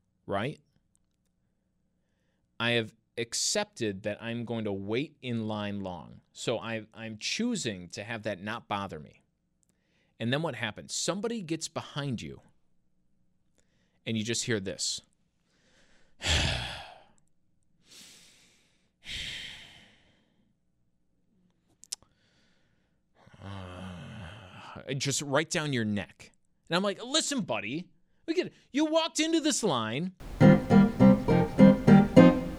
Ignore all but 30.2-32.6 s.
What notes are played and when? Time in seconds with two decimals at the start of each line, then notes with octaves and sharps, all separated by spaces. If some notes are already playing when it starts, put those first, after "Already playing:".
30.40 D#2 D#3 G3 C4 F4
30.70 D#3 G3 A#3
31.00 C3 G3 C4
31.28 F2 C3 F3 D#4 A#4
31.58 F2 D#3 G3 C4
31.87 D#3 G3 A#3 G4
32.16 F3 C4 D#4 C5